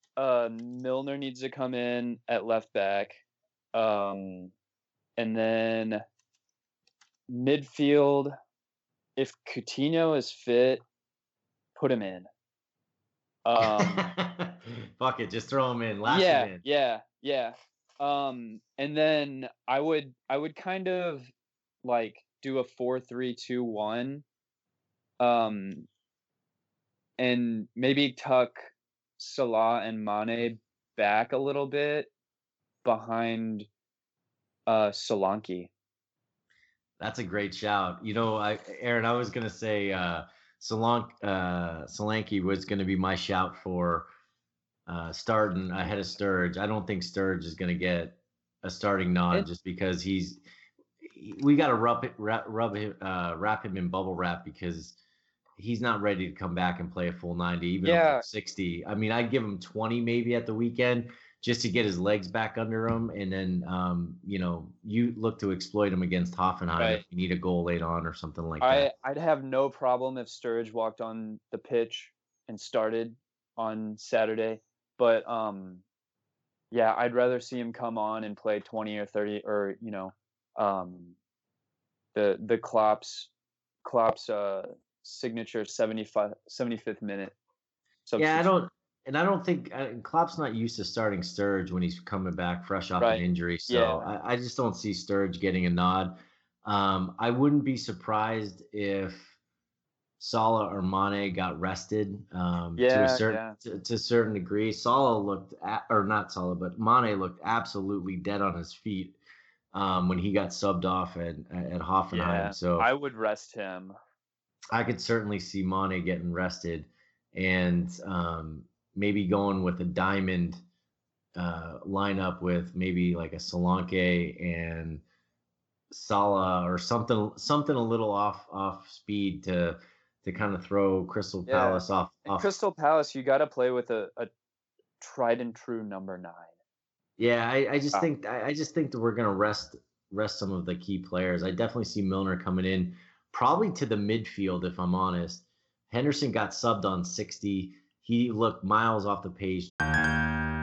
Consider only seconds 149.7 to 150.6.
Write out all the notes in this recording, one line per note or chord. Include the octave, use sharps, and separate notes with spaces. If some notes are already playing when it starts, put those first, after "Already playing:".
D#2 G6
D#2 G#6
G6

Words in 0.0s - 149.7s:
uh, Milner needs to come in at left back, um, and then midfield. If Coutinho is fit, put him in. Um, Fuck it, just throw him in. Last yeah, in. yeah, yeah. Um, and then I would I would kind of like do a four three two one, um, and maybe tuck Salah and Mane back a little bit behind uh Solanke. That's a great shout. You know, I, Aaron, I was gonna say uh, Solank, uh, Solanke was gonna be my shout for uh, starting ahead of Sturge. I don't think Sturge is gonna get a starting nod It- just because he's. We got to rub it, wrap, rub him, uh, wrap him in bubble wrap because he's not ready to come back and play a full ninety, even Yeah. sixty. I mean, I'd give him twenty maybe at the weekend just to get his legs back under him, and then um, you know you look to exploit him against Hoffenheim Right. if you need a goal late on or something like I that. I'd have no problem if Sturge walked on the pitch and started on Saturday, but um, yeah, I'd rather see him come on and play twenty or thirty or you know, um, the the Klopp's Klopp's uh signature 75, 75th minute. Yeah, I don't, and I don't think uh, Klopp's not used to starting Sturge when he's coming back fresh off Right. an injury. So Yeah. I, I just don't see Sturge getting a nod. Um, I wouldn't be surprised if Salah or Mane got rested um, to a certain yeah. to, to a certain degree. Salah looked, at, or not Salah, but Mane looked absolutely dead on his feet um, when he got subbed off at at Hoffenheim. Yeah, so I would rest him. I could certainly see Mane getting rested and um, maybe going with a diamond uh, lineup with maybe like a Solanke and Salah or something something a little off off speed to to kind of throw Crystal Yeah. Palace off off. Crystal Palace, you got to play with a, a tried and true number nine. Yeah, I, I just Ah. think I, I just think that we're gonna rest rest some of the key players. I definitely see Milner coming in, probably to the midfield if I'm honest. Henderson got subbed on 60. He looked miles off the pace.